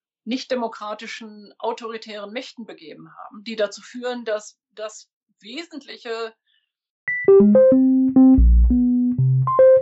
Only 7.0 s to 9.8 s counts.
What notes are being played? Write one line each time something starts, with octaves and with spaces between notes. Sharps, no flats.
B6
G4
G#3
C5
C4
C4
A#1
B3
C3
C6
C5